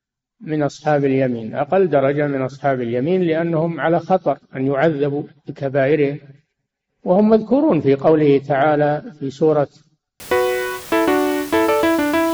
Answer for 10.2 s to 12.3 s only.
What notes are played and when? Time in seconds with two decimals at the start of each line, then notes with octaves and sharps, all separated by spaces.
10.31 F#4 B4
10.92 E4 A4
11.07 D4 F#4
11.52 E4 A4
11.68 A4 D5
11.83 E4
11.98 D4
12.13 E4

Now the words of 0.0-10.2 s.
من أصحاب اليمين أقل درجة من أصحاب اليمين لأنهم على خطر أن يعذبوا بكبائرهم. وهم مذكورون في قوله تعالى في سورة